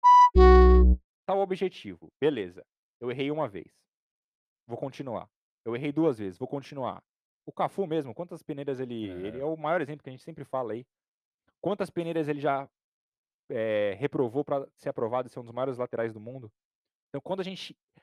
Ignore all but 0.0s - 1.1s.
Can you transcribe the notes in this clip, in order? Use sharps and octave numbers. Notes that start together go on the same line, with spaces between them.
B5
B1 F#4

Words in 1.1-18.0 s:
tal objetivo, beleza. Eu errei uma vez. Vou continuar. Eu errei duas vezes, vou continuar. O Cafu mesmo, quantas peneiras ele ele É. é o maior exemplo que a gente sempre fala aí. Quantas peneiras ele já, eh, reprovou para ser aprovado e ser um dos maiores laterais do mundo. Então quando a gente